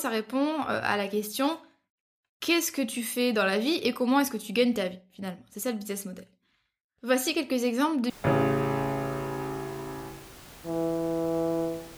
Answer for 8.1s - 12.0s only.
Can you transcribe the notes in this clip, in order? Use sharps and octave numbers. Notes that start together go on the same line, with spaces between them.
A1 C#3
E3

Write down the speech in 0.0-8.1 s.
ça répond à la question qu'est-ce que tu fais dans la vie et comment est-ce que tu gagnes ta vie finalement? C'est ça le business model. Voici quelques exemples de